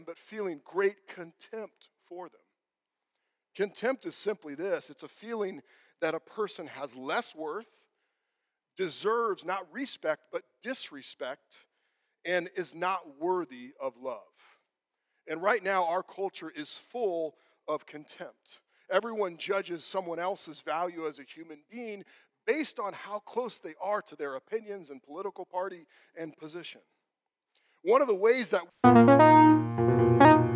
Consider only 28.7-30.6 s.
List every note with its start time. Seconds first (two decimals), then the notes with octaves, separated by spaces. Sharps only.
28.84 A#2 B3
28.95 A#3
29.08 C#4
29.19 D#4
29.78 A#2
29.88 B2
29.99 A#2
30.20 C#4
30.25 D#4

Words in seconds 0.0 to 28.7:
but feeling great contempt for them. Contempt is simply this it's a feeling that a person has less worth, deserves not respect, but disrespect, and is not worthy of love. And right now, our culture is full of contempt. Everyone judges someone else's value as a human being based on how close they are to their opinions and political party and position. One of the ways that